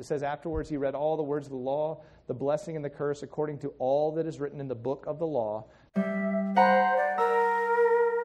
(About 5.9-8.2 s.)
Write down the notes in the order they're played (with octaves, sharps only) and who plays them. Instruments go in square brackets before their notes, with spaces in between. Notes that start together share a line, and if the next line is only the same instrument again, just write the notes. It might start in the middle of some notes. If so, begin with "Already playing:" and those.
[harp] G3 [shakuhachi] E5
[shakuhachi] C5 [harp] F#5 A#5 B5
[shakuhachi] D5
[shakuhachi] A#4 [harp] A#5 E6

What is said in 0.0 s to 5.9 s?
It says afterwards he read all the words of the law, the blessing and the curse, according to all that is written in the book of the law.